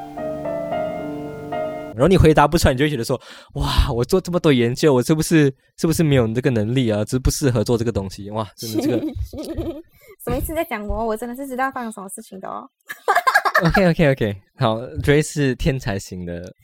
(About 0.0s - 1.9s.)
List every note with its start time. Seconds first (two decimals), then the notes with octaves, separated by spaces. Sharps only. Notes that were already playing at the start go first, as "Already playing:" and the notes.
Already playing: D3 F5 G5
0.17 D2 D#5 F5
0.44 F3 D5 E5
0.71 E1 D#5 F5
0.99 D3
1.26 G2
1.52 G1 D#5 F5